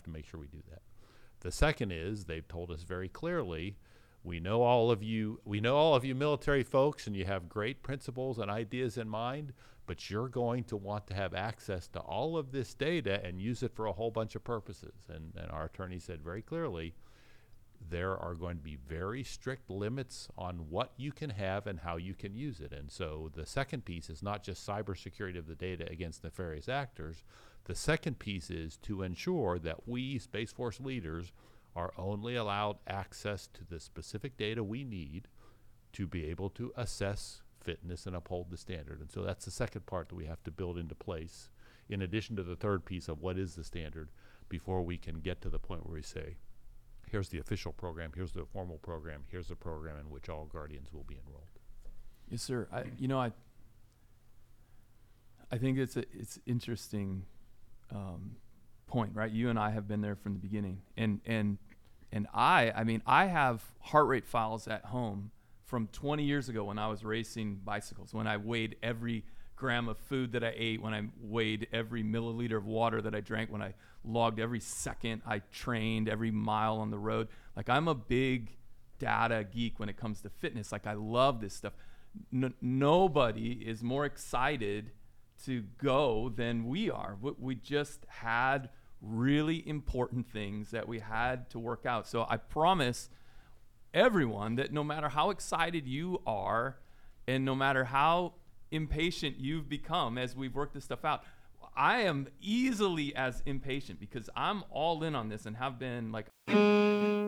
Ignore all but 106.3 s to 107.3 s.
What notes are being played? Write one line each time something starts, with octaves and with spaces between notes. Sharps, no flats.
G#3